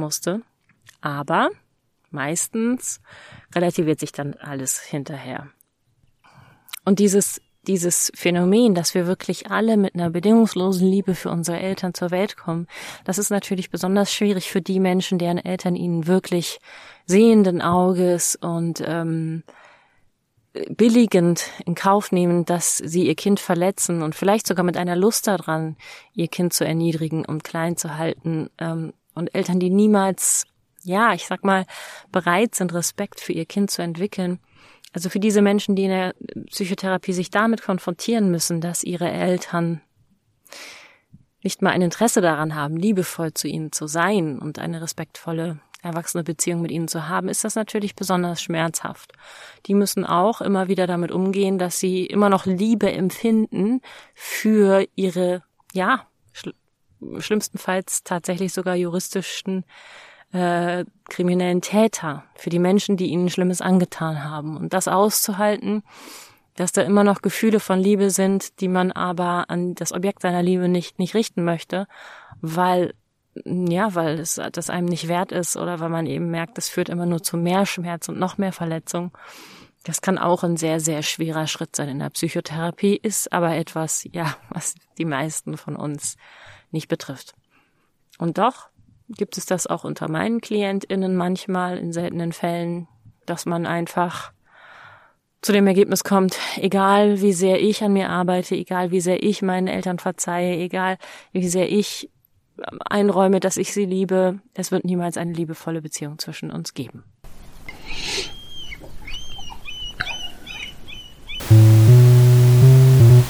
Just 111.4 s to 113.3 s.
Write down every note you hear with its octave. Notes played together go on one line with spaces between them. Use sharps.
A2
B2
C3
A#2
B2